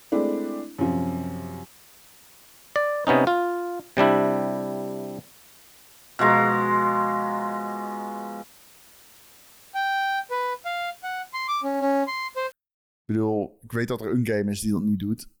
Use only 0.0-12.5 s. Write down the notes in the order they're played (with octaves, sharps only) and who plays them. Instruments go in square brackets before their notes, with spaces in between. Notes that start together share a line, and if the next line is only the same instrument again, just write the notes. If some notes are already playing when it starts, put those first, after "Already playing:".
[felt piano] G#3 A3 C4 D4 E4
F#2 C3 F3
[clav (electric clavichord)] D5
C3 B3 C#4 D#4
F4
C3 G3 D4 E4
[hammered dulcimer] B2 F3 G#3 A#5
[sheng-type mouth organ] G5
B4
F5
F#5
C6
D6
C#4
C#4
C6
C5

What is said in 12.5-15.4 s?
Ik bedoel, ik weet dat er een game is die dat nu doet.